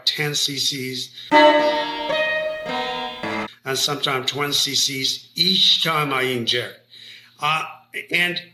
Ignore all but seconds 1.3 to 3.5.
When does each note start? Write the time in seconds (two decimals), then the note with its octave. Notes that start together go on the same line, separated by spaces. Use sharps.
1.31 D4 E4 F#4
1.59 A#3
2.09 C#5 D#5
2.66 A#3 B3
3.23 G#2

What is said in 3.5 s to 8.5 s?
and sometimes 20 cc's each time I inject. Uh, and